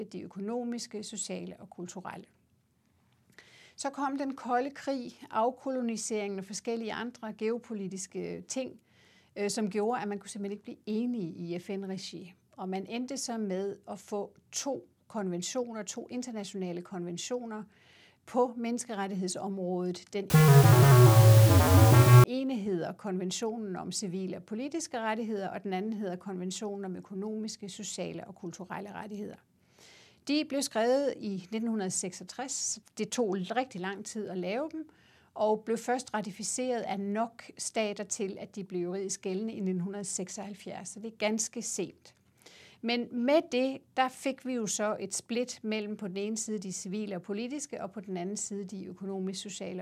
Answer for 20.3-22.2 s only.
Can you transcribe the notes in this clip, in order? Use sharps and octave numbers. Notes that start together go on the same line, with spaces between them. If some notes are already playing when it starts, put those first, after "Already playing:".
D#3
C#3
A2
B2
C#3
B2
A2
F#2
E2
F#2
A2
B2
B2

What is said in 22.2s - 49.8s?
ene hedder konventionen om civile og politiske rettigheder, og den anden hedder konventionen om økonomiske, sociale og kulturelle rettigheder. De blev skrevet i 1966. Det tog rigtig lang tid at lave dem, og blev først ratificeret af nok stater til, at de blev juridisk gældende i 1976. Så det er ganske sent. Men med det, der fik vi jo så et split mellem på den ene side de civile og politiske, og på den anden side de økonomiske, sociale